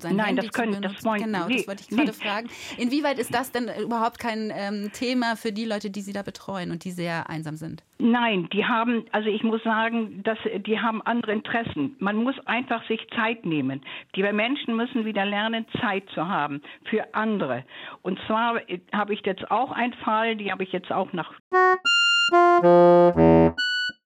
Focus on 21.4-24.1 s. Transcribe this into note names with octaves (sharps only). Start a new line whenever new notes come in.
F#4
F6
F4
F3
E2
F#6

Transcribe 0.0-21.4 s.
sein Nein, Handy das können, zu benutzen. das wollen, genau, nee, das wollte ich nee. gerade fragen. Inwieweit ist das denn überhaupt kein ähm, Thema für die Leute, die Sie da betreuen und die sehr einsam sind? Nein, die haben, also ich muss sagen, dass die haben andere Interessen. Man muss einfach sich Zeit nehmen. Die Menschen müssen wieder lernen, Zeit zu haben für andere. Und zwar äh, habe ich jetzt auch einen Fall, die habe ich jetzt auch nach